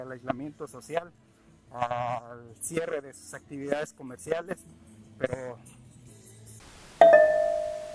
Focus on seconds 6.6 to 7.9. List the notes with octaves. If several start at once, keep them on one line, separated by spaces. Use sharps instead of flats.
E5
D#5